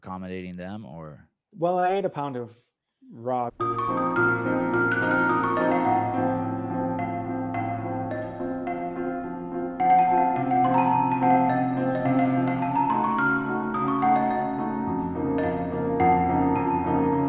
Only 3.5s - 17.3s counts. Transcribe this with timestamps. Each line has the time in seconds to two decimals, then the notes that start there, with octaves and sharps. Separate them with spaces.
3.60 A#2 D#6
3.78 C#6
3.88 F3 C4 D#4
3.97 D#6
4.16 A#2 F6
4.44 F3 C4 D#4
4.73 A#2 F6
4.92 F#6
5.01 F3 C4 D#4
5.11 F6
5.29 A#2 D#6
5.44 C#6
5.57 F3 C4 D#4 D#5
5.72 F5
5.85 A2 F#5
6.14 F3 C4
6.42 A2
6.70 F3 C4
6.98 A2 F5
7.26 F3 C4
7.54 A2 F5
7.82 F3 C4
8.10 F3 D#5
8.40 C4 F4
8.67 F3 F5
8.96 C4 F4
9.24 F3
9.52 C4 F4
9.80 F3 F#5
9.90 F#5
9.99 A5
10.08 C4 F4
10.18 F5
10.36 C3 F5
10.51 F#5
10.64 F3 C4 C6
10.74 A#5
10.78 A5
10.92 C3
11.12 A5
11.21 F3 C4 F#5
11.30 F5
11.48 C3 D#5
11.77 F3 C4
11.95 D#5
12.05 C3 F5
12.19 F5
12.33 F3 C4
12.48 F5
12.62 C#3 A5
12.76 A#5
12.89 A3 D#4 F#4 C6
13.04 C#6
13.18 C#3 F6
13.46 A3 D#4 F#4
13.74 C#3 D#6
13.88 C#6
14.02 A3 D#4 F#4 F#5
14.16 D#5
14.31 C#3 D#5
14.58 A3 D#4 F#4
14.87 F2
15.15 C#3 F3 A#3 D#4
15.38 D#5
15.43 F2 F5
15.71 C#3 F3 A#3 D#4
16.00 F2 F#5
16.28 C#3 F3 A#3 D#4
16.56 F2 A5
16.84 C#3 F3 A#3 D#4
17.12 C#3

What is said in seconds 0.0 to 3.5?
accommodating them, or? Well, I ate a pound of raw